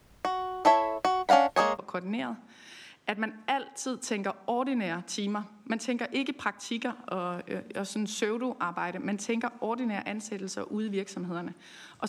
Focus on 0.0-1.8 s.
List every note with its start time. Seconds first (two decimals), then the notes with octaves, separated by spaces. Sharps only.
0.25 F#4
0.65 E4 A4 C#5 E5
1.05 F#4
1.29 C#4 D4 F5 F#5 B5
1.56 G#3 A#3 G#4 C#5